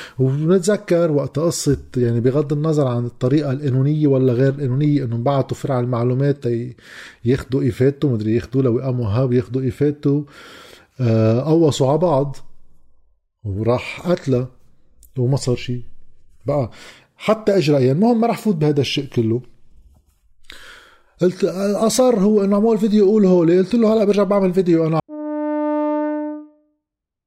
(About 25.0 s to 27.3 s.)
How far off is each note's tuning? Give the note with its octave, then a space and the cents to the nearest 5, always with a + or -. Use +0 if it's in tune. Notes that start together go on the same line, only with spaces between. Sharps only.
D4 +40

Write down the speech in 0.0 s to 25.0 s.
وبنتذكر وقت قصة يعني بغض النظر عن الطريقة القانونية ولا غير القانونية إنه بعتوا فرع المعلومات ياخذوا إفادته مدري ياخذوا لوئام وهاب ياخذوا إفادته. آه، قوصوا على بعض. وراح قتله وما صار شيء. بقى حتى اجرائيا. المهم ما رح فوت بهذا الشيء كله. قلت اصر هو إنه عمل فيديو يقول هولي قلت له هلا برجع بعمل فيديو أنا